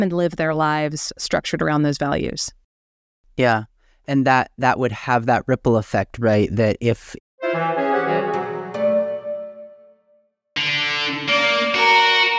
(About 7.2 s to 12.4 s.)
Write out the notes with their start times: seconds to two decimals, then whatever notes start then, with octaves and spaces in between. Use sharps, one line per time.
7.41 E4 F4 C5
7.54 E3
7.77 C#4 G#4
7.92 C4 G4 F#5
8.06 C3 E3 G3 F#4 G#4
8.34 F#3
8.74 A3 D5
10.57 D3
11.28 A#3 D5
11.74 F#4 A#4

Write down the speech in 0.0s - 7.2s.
and live their lives structured around those values Yeah. And that that would have that ripple effect, right? That if